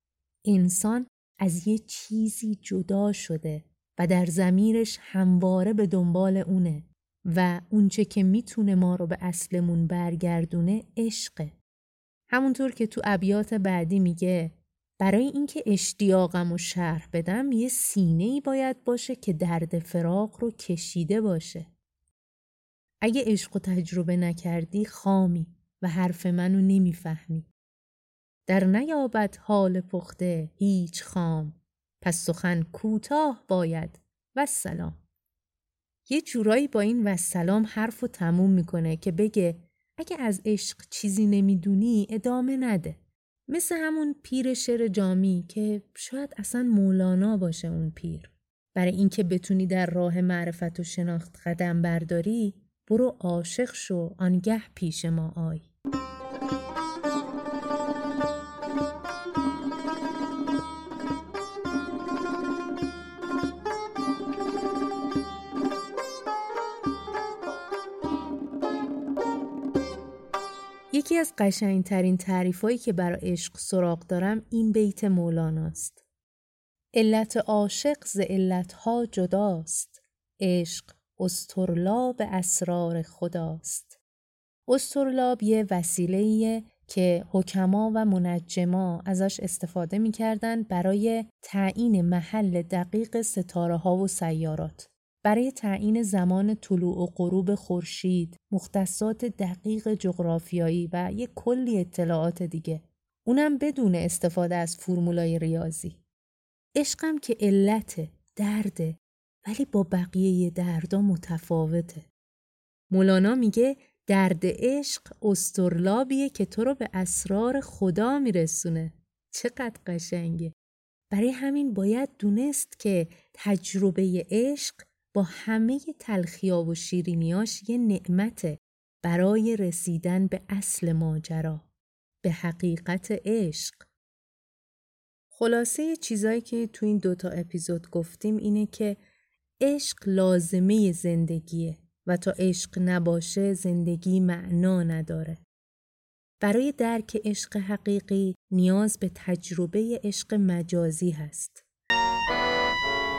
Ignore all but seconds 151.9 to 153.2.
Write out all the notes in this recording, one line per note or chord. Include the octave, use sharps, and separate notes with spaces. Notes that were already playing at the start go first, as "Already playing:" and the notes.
Already playing: F#3 A#3 A#5
A2 E3 G3 B3 D4 B5
F#2 C#3 F#3 A3 C#4